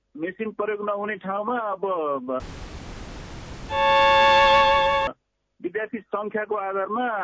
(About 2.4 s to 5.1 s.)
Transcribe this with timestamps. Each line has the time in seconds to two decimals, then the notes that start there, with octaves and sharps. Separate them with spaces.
3.74 C#5 A5